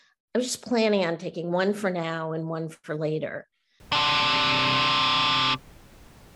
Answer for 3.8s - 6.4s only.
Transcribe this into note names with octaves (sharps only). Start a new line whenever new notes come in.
C3 D4